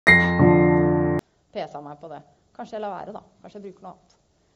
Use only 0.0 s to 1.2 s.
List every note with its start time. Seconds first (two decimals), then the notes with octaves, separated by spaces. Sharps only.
0.07 F2 A#6 C7
0.39 D3 F3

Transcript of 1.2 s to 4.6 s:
pesa meg på det. Kanskje jeg lar være, da. Kanskje jeg bruker noe annet.